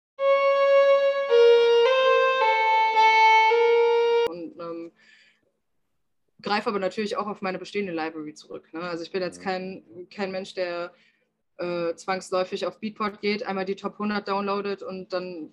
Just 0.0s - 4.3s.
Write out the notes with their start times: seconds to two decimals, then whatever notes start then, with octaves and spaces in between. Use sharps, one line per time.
0.21 C#5
1.30 A#4
1.85 C5
2.40 A4
2.95 A4
3.49 A#4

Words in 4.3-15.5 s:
und ähm, greife aber natürlich auch auf meine bestehende Library zurück. Ne? Also ich bin jetzt mhm. kein, kein Mensch, der äh, zwangsläufig auf Beatport geht, einmal die Top 100 downloadet und dann